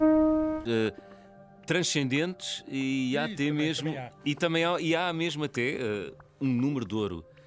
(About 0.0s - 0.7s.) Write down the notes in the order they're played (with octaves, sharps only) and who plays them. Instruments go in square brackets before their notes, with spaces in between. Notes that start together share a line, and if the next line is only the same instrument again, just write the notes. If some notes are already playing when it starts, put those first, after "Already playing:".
Already playing: [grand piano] D#4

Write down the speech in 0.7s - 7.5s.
Uh, transcendentes e há até mesmo também há. e também há, e há mesmo até uh, um número de ouro